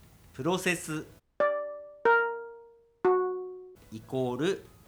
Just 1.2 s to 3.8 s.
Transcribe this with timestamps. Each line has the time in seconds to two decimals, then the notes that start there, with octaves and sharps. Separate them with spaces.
1.40 D5
2.05 A#4
3.05 F#4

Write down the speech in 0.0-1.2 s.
プロセス